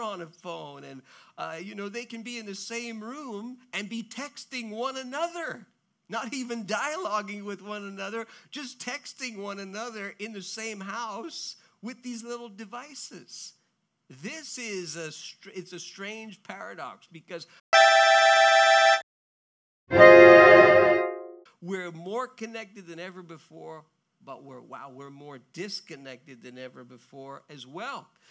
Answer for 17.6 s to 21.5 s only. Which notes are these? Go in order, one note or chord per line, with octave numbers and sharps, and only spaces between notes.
E5 G5 A6
F4 F#4 G#4 C5 D#5 F5